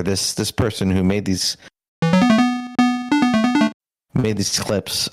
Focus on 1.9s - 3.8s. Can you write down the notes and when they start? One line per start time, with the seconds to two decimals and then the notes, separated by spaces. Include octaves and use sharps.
2.02 E3
2.13 F#3
2.22 B3
2.30 A3
2.38 B3
2.79 B3
3.12 D4
3.23 B3
3.34 A3
3.44 B3
3.55 D4
3.61 A3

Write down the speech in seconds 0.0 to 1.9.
This this person who made these